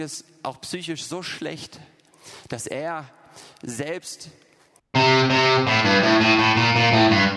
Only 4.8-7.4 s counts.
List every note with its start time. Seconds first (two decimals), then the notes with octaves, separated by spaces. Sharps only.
4.95 C3
5.30 C3
5.67 A2
5.85 G2
6.03 A2
6.20 A2
6.39 A2
6.57 A#2
6.76 A#2
6.93 A2
7.11 G2